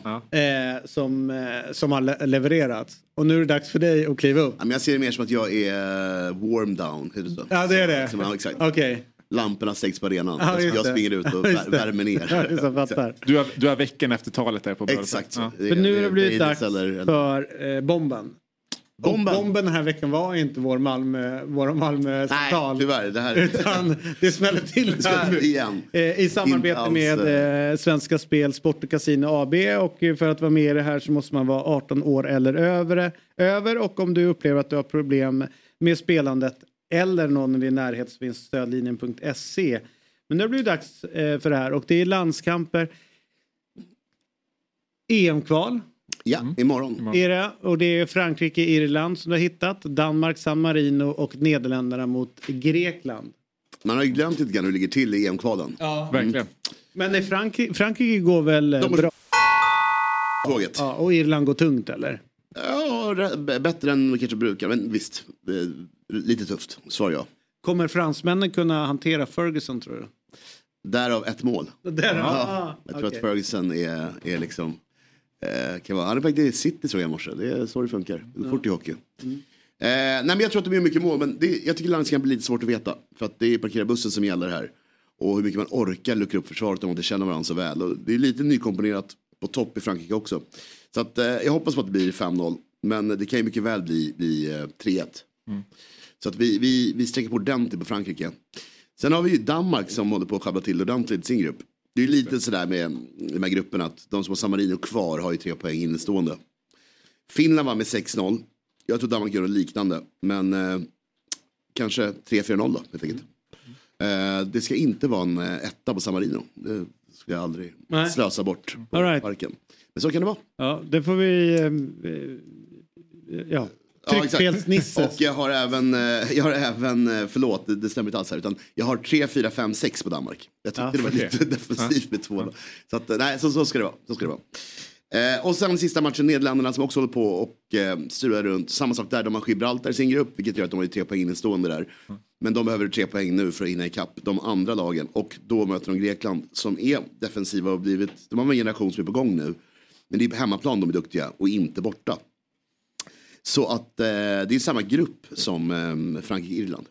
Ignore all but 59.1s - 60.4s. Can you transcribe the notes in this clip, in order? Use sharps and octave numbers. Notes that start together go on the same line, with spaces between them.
A5 A#5 C#6 F#6 B6 D#7
D#6